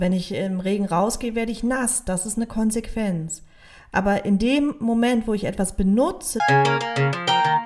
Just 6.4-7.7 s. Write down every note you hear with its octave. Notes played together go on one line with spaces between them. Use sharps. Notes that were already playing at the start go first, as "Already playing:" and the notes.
Already playing: F5 G#5
C#3
A#3
A#3
C#3
F3
A#3 G5 A#5
D#3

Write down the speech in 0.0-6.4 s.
wenn ich im Regen rausgehe, werde ich nass. Das ist eine Konsequenz. Aber in dem Moment, wo ich etwas benutze,